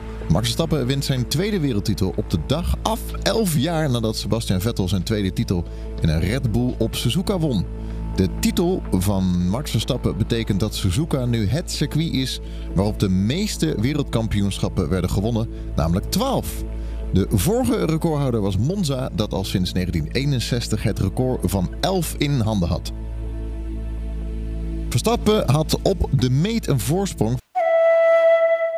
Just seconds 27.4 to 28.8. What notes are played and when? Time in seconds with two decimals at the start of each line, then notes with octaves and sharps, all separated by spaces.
27.55 F#5
27.60 E5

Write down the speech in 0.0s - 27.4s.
Max Verstappen wint zijn tweede wereldtitel op de dag af 11 jaar nadat Sebastian Vettel zijn tweede titel in een Red Bull op Suzuka won. De titel van Max Verstappen betekent dat Suzuka nu het circuit is waarop de meeste wereldkampioenschappen werden gewonnen, namelijk 12. De vorige recordhouder was Monza, dat al sinds 1961 het record van 11 in handen had. Verstappen had op de meet een voorsprong